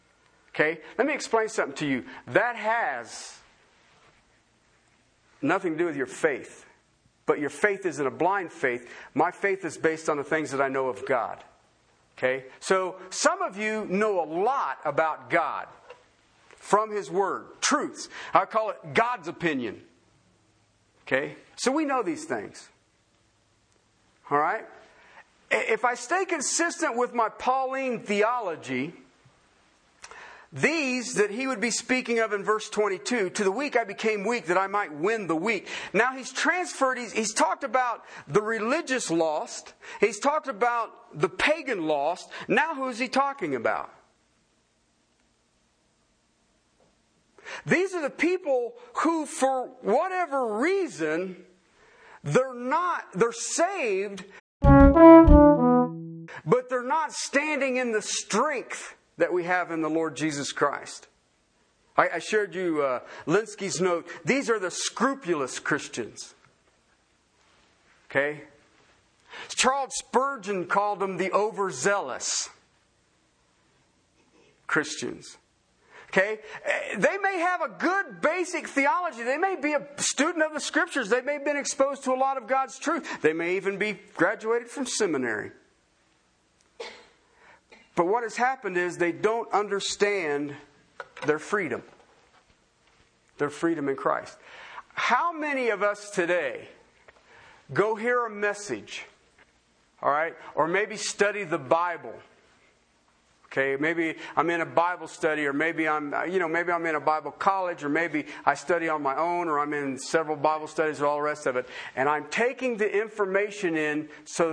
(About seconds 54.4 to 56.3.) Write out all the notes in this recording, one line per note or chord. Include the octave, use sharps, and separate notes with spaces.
C#3 C#4
D3
E4
E3 D4
B3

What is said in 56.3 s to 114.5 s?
but they're not standing in the strength that we have in the Lord Jesus Christ. I, I shared you uh, Lenski's note. These are the scrupulous Christians. Okay? Charles Spurgeon called them the overzealous Christians. Okay? They may have a good basic theology. They may be a student of the scriptures. They may have been exposed to a lot of God's truth. They may even be graduated from seminary. But what has happened is they don't understand their freedom. Their freedom in Christ. How many of us today go hear a message, all right, or maybe study the Bible? Okay, maybe I'm in a Bible study, or maybe I'm, uh, you know, maybe I'm in a Bible college, or maybe I study on my own, or I'm in several Bible studies, or all the rest of it, and I'm taking the information in so